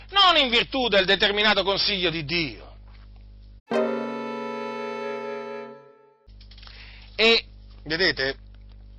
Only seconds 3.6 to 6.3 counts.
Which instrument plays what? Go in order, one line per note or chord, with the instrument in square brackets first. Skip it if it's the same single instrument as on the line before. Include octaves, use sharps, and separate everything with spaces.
[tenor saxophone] C#3 [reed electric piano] A#3 [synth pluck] G4 C5 D#5 [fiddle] A4 B4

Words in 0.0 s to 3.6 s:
non in virtù del determinato consiglio di Dio.